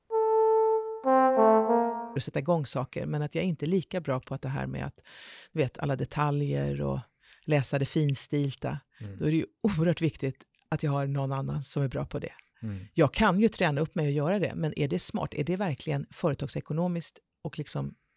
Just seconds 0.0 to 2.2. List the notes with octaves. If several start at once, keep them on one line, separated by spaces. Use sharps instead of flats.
A4
C4
A3
A#3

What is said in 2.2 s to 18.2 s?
och sätta igång saker, men att jag inte är lika bra på att det här med att, du vet, alla detaljer och läsa det finstilta, mm. då är det ju oerhört viktigt att jag har någon annan som är bra på det. Mm. Jag kan ju träna upp mig att göra det, men är det smart? Är det verkligen företagsekonomiskt och liksom